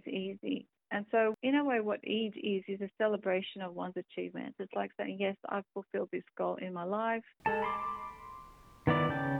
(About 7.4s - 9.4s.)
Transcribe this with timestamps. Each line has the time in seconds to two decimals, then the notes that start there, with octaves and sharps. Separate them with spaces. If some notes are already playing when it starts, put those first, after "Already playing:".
7.46 G#3 A4 A5
7.62 B5 C6 D6
8.87 D#3 B3 E4 D5
9.09 C#3 G5 A5